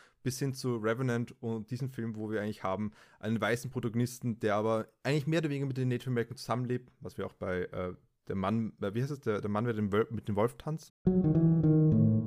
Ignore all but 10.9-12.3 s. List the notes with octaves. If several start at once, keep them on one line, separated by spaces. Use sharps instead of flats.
F#3
D#3
E3
D#3
A2